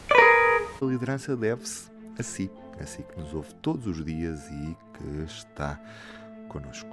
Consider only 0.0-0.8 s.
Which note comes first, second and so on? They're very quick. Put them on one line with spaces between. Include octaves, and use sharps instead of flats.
D5 B4 A#4 G#4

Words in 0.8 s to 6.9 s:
liderança deve-se a si, a si que nos ouve todos os dias e que está connosco,